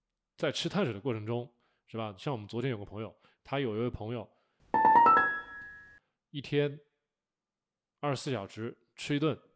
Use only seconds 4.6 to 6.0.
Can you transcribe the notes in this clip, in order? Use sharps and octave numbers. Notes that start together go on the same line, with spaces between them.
A5
A5
A#5
E6
G#6